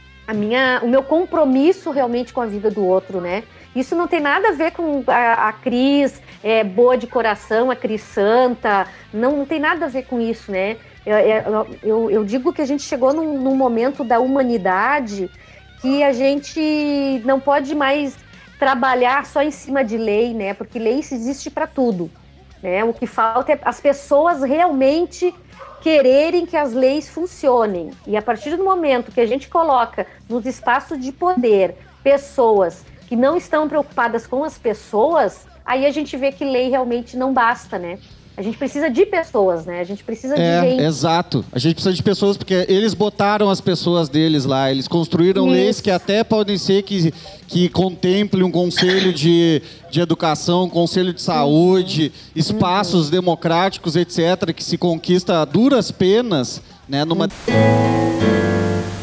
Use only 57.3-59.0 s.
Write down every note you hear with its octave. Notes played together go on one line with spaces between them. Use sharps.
A2 E3 B3 B4
C4
G2 F3 A3 B3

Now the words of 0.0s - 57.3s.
a minha, o meu compromisso realmente com a vida do outro, né? Isso não tem nada a ver com a, a Cris é, boa de coração, a Cris santa, não, não tem nada a ver com isso, né? Eu, eu, eu digo que a gente chegou num, num momento da humanidade que a gente não pode mais trabalhar só em cima de lei, né? Porque lei existe para tudo. Né? O que falta é as pessoas realmente quererem que as leis funcionem. E a partir do momento que a gente coloca nos espaços de poder pessoas que não estão preocupadas com as pessoas, aí a gente vê que lei realmente não basta, né? A gente precisa de pessoas, né? A gente precisa é, de gente. Exato. A gente precisa de pessoas porque eles botaram as pessoas deles lá. Eles construíram Isso. leis que até podem ser que, que contemple um conselho de, de educação, um conselho de saúde, uhum. espaços uhum. democráticos, etc., que se conquista a duras penas né, numa uhum.